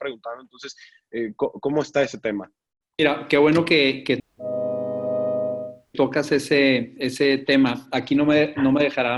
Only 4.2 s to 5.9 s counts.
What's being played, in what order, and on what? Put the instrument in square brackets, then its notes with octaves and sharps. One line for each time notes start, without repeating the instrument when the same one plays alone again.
[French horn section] G#2 C3 B3 D#5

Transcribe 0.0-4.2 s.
preguntando. Entonces, eh, ¿cómo está ese tema? Mira, qué bueno que,